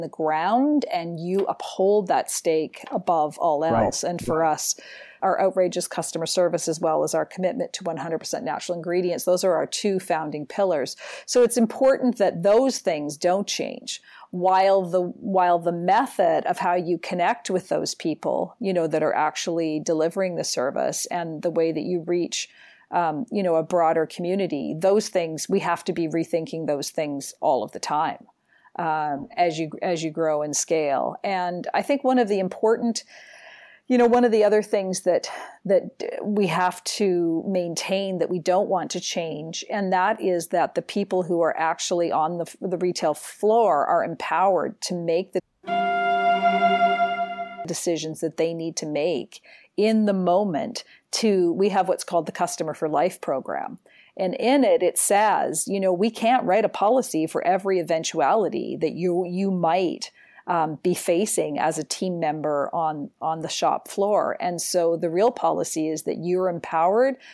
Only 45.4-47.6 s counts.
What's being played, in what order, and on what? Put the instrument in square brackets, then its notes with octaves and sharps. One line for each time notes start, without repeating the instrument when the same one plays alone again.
[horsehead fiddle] G3 F5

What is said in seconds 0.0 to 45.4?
the ground and you uphold that stake above all else. Right. And for us, our outrageous customer service as well as our commitment to 100% natural ingredients, those are our two founding pillars. So it's important that those things don't change while the while the method of how you connect with those people, you know, that are actually delivering the service and the way that you reach um, you know, a broader community, those things, we have to be rethinking those things all of the time. um, as you as you grow and scale. And I think one of the important you know, one of the other things that that we have to maintain that we don't want to change, and that is that the people who are actually on the, the retail floor are empowered to make the